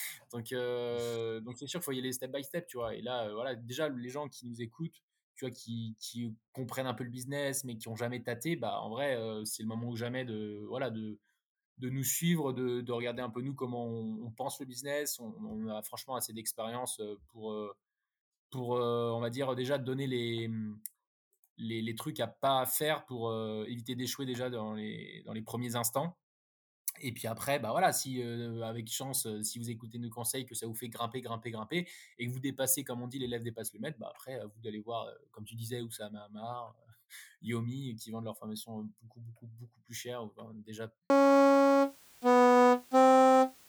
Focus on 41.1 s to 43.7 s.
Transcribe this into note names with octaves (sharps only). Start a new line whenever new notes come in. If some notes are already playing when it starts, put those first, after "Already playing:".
Already playing: C#4
B3
C4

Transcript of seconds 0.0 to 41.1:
Donc, euh, donc c'est sûr qu'il faut y aller step by step, tu vois. Et là, euh, voilà, déjà, les gens qui nous écoutent, tu vois, qui, qui comprennent un peu le business, mais qui ont jamais tâté, bah, en vrai, euh, c'est le moment ou jamais de, voilà, de, de nous suivre, de, de regarder un peu nous comment on, pense le business. On, a franchement assez d'expérience pour, pour, on va dire, déjà donner les, les, trucs à pas faire pour euh, éviter d'échouer déjà dans les, dans les premiers instants. Et puis après, bah voilà, si euh, avec chance, euh, si vous écoutez nos conseils, que ça vous fait grimper, grimper, grimper, et que vous dépassez, comme on dit, l'élève dépasse le maître, bah après, vous allez voir, comme tu disais, Oussama Hamar, Yomi, qui vendent leur formation beaucoup, beaucoup, beaucoup plus cher, déjà